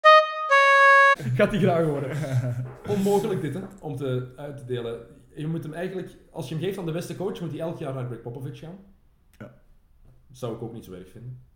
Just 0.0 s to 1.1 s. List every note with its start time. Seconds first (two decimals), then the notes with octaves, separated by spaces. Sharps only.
0.05 D#5
0.50 C#5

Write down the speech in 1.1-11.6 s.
gaat die graag worden. Onmogelijk dit, hè, om te, uit te delen. Je moet hem eigenlijk, als je hem geeft aan de beste coach, moet hij elk jaar naar Greg Popovich gaan. Ja. Dat zou ik ook niet zo erg vinden.